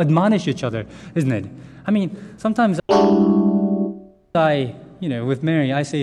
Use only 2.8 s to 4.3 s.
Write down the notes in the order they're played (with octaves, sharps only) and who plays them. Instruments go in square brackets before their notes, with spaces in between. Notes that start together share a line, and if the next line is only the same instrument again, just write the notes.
[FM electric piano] G3 G#3 D4 E4 F#4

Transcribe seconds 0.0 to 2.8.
admonish each other, isn't it? I mean, sometimes